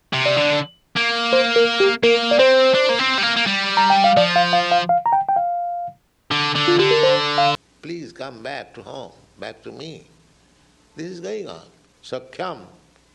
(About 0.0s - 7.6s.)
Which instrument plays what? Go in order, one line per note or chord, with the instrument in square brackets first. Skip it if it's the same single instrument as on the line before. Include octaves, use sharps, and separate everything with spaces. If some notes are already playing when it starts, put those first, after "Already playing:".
[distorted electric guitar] C3
[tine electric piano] D5
[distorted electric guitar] D3
A#3
[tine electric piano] C5
A#4
G4
[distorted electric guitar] A#3 [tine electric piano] A#4
[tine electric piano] D5
[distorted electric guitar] C4 [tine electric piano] C5
[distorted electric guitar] D4
A#3
C4
G3
A#3
A#3
G3
[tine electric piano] A#5
G5
F5
[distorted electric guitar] F3 [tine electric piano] D5
[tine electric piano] F5
F5
F5
F5
A#5
G5
G5
F5
[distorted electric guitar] D3
D3
[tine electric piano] F4
[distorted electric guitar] D3 [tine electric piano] G4
[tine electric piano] A#4
C5
F5